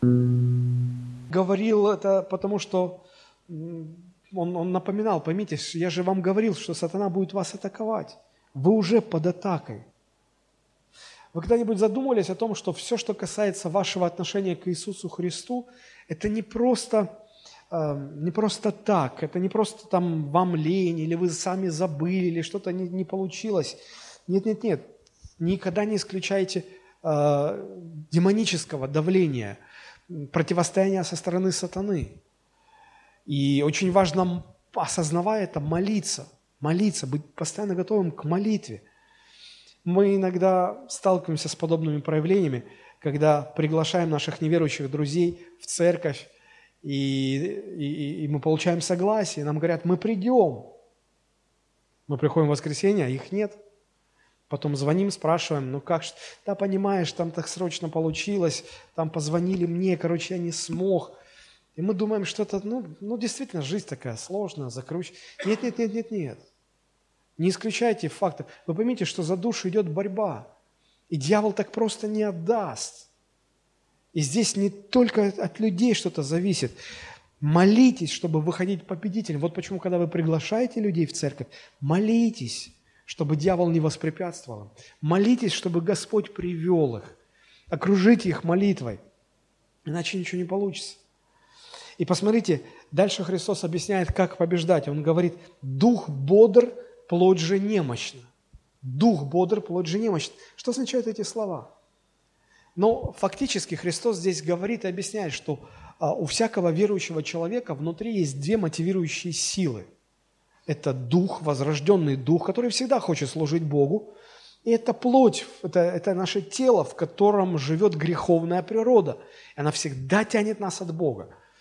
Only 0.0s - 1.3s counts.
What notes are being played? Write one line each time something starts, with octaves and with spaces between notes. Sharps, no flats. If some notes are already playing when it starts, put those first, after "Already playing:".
B2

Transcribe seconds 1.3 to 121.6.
говорил это потому, что он, он напоминал, поймите, я же вам говорил, что сатана будет вас атаковать. Вы уже под атакой. Вы когда-нибудь задумывались о том, что все, что касается вашего отношения к Иисусу Христу, это не просто Эм, не просто так, это не просто там вам лень, или вы сами забыли, или что-то не, не получилось. Нет, нет, нет. Никогда не исключайте э, демонического давления, противостояния со стороны сатаны. И очень важно, осознавая это, молиться, молиться, быть постоянно готовым к молитве. Мы иногда сталкиваемся с подобными проявлениями, когда приглашаем наших неверующих друзей в церковь, и, и, и мы получаем согласие, нам говорят, мы придем. Мы приходим в воскресенье, а их нет. Потом звоним, спрашиваем, ну как, да понимаешь, там так срочно получилось, там позвонили мне, короче, я не смог. И мы думаем, что это, ну, ну действительно, жизнь такая сложная, закрученная. Нет, нет, нет, нет, нет. Не исключайте факты. Вы поймите, что за душу идет борьба. И дьявол так просто не отдаст. И здесь не только от людей что-то зависит. Молитесь, чтобы выходить победителем. Вот почему, когда вы приглашаете людей в церковь, молитесь, чтобы дьявол не воспрепятствовал им. Молитесь, чтобы Господь привел их. Окружите их молитвой. Иначе ничего не получится. И посмотрите, дальше Христос объясняет, как побеждать. Он говорит, дух бодр, плоть же немощна. Дух бодр, плоть же немощна. Что означают эти слова? Но фактически Христос здесь говорит и объясняет, что а, у всякого верующего человека внутри есть две мотивирующие силы. Это дух, возрожденный дух, который всегда хочет служить Богу. И это плоть, это, это наше тело, в котором живет греховная природа. Она всегда тянет нас от Бога.